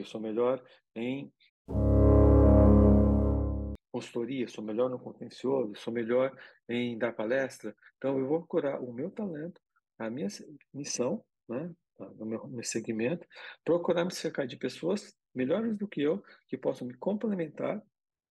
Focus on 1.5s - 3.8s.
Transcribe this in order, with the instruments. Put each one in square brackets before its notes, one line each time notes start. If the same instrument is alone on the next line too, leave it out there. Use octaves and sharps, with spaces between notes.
[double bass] C#2 G#2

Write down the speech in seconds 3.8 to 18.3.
consultoria, sou melhor no contencioso, sou melhor em dar palestra. Então, eu vou procurar o meu talento, a minha missão, né? no meu, meu segmento, procurar me cercar de pessoas melhores do que eu, que possam me complementar